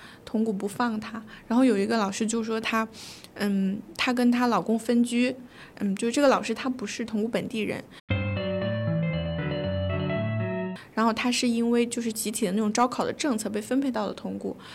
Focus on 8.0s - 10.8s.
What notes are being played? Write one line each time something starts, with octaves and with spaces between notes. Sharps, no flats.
G2 C5
F#3 D5
A2 D5
E3
C5
E2 D5
D5
D3 F#3 B4
D5
F#2 D5
D3 F#3 E5
D5
E5
A2
F#3